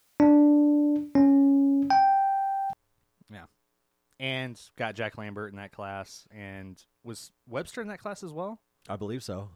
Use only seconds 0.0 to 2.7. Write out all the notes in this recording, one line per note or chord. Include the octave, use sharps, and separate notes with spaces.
D4
C#4
G5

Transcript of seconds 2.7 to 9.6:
yeah, and got Jack Lambert in that class, and was Webster in that class as well? I believe so.